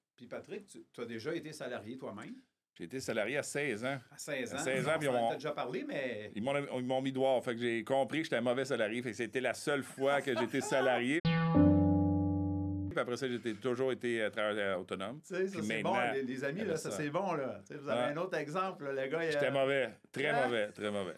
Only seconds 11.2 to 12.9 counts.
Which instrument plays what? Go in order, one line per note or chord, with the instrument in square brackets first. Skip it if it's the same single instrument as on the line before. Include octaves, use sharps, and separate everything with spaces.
[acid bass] E3
[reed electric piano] F#2 C4 D4